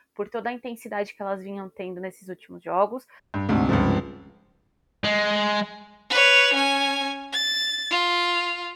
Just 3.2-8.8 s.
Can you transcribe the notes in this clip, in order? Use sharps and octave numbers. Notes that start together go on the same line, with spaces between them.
G2
D2 G#2 C3
C#2 G2 C3 F3
G#3
B4 C#5
C#4 G#5
A6
F4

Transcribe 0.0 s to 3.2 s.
por toda a intensidade que elas vinham tendo nesses últimos jogos.